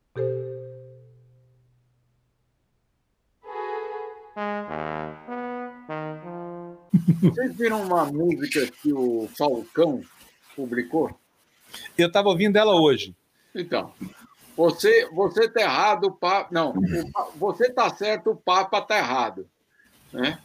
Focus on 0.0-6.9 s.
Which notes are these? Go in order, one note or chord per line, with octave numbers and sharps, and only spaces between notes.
B2 G4 A4 C5
F#4 G#4 A4 B4
G#3
D#2
B3
D#3
F3